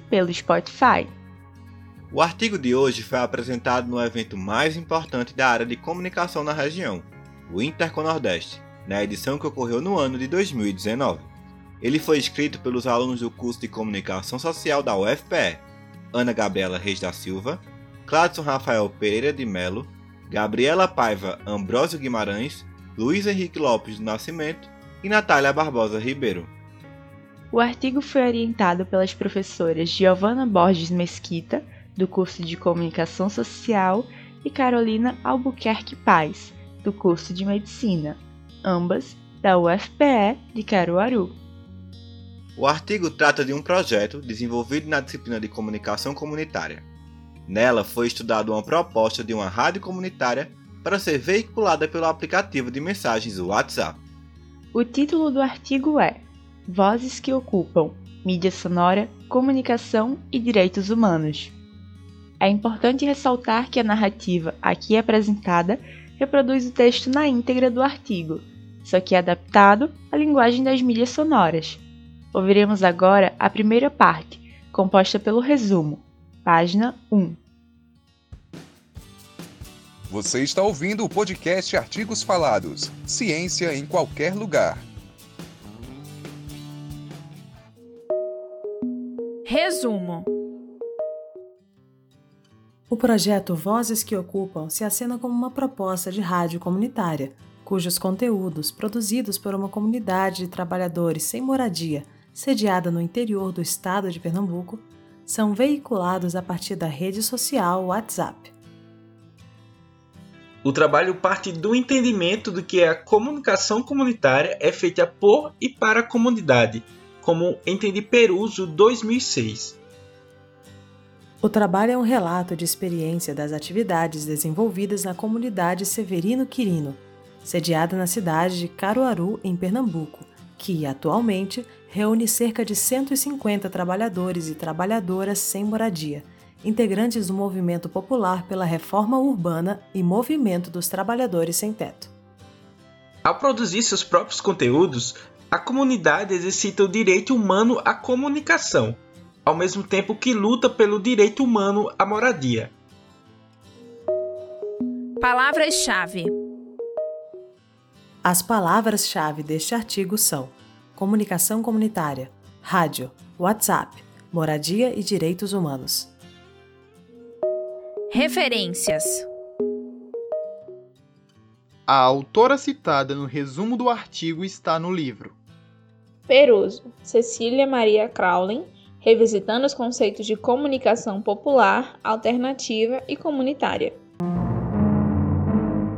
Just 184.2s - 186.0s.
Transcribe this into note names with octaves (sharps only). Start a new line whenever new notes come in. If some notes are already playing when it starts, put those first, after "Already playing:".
Already playing: F3
B1 A2
F#1 F#2 D3 G#3
F#1 F#2 D3
G#1 G#2 A3
G#3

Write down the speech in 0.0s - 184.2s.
pelo Spotify. O artigo de hoje foi apresentado no evento mais importante da área de comunicação na região, o Interconordeste, na edição que ocorreu no ano de 2019. Ele foi escrito pelos alunos do curso de Comunicação Social da UFPE, Ana Gabriela Reis da Silva, Cladson Rafael Pereira de Melo, Gabriela Paiva Ambrósio Guimarães, Luiz Henrique Lopes do Nascimento e Natália Barbosa Ribeiro. O artigo foi orientado pelas professoras Giovana Borges Mesquita, do curso de Comunicação Social, e Carolina Albuquerque Paz, do curso de Medicina, ambas da UFPE de Caruaru. O artigo trata de um projeto desenvolvido na disciplina de Comunicação Comunitária. Nela foi estudada uma proposta de uma rádio comunitária para ser veiculada pelo aplicativo de mensagens WhatsApp. O título do artigo é Vozes que ocupam mídia sonora, comunicação e direitos humanos. É importante ressaltar que a narrativa aqui apresentada reproduz o texto na íntegra do artigo, só que é adaptado à linguagem das mídias sonoras. Ouviremos agora a primeira parte, composta pelo resumo, página 1. Você está ouvindo o podcast Artigos Falados. Ciência em qualquer lugar. Resumo o projeto Vozes que Ocupam se acena como uma proposta de rádio comunitária, cujos conteúdos, produzidos por uma comunidade de trabalhadores sem moradia, sediada no interior do estado de Pernambuco, são veiculados a partir da rede social WhatsApp. O trabalho parte do entendimento de que a comunicação comunitária é feita por e para a comunidade, como entende Peruso 2006. O trabalho é um relato de experiência das atividades desenvolvidas na comunidade Severino Quirino, sediada na cidade de Caruaru, em Pernambuco, que atualmente reúne cerca de 150 trabalhadores e trabalhadoras sem moradia, integrantes do movimento popular pela reforma urbana e movimento dos trabalhadores sem teto. Ao produzir seus próprios conteúdos, a comunidade exercita o direito humano à comunicação ao mesmo tempo que luta pelo direito humano à moradia. Palavras-chave: As palavras-chave deste artigo são comunicação comunitária, rádio, WhatsApp, moradia e direitos humanos. Referências: A autora citada no resumo do artigo está no livro. Peruso, Cecília Maria Crowley, revisitando os conceitos de comunicação popular, alternativa e comunitária.